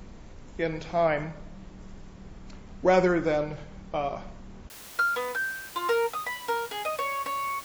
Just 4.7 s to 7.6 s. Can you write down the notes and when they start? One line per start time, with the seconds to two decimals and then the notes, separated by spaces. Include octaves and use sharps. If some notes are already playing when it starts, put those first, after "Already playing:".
4.99 F6
5.16 B3
5.35 G6
5.76 F4
5.89 A#4
6.13 D#6
6.26 B5
6.48 A#4
6.71 G#4
6.85 D#5
6.99 C#5
7.26 C#5